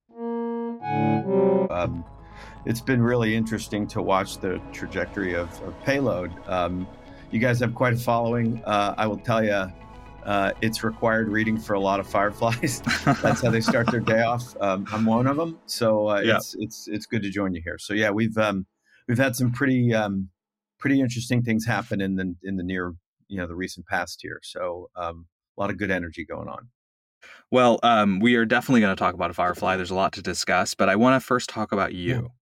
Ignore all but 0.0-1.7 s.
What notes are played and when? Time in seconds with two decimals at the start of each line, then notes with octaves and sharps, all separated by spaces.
0.12 A#3
0.82 A2 D3 F#5 G#5
1.20 C3 F#3 G3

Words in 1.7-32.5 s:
Um, it's been really interesting to watch the trajectory of, of payload. Um, you guys have quite a following. Uh, I will tell you, uh, it's required reading for a lot of fireflies. That's how they start their day off. Um, I'm one of them, so uh, yeah. it's it's it's good to join you here. So yeah, we've um, we've had some pretty um, pretty interesting things happen in the in the near you know the recent past here. So um, a lot of good energy going on. Well, um, we are definitely going to talk about a Firefly. There's a lot to discuss, but I want to first talk about you.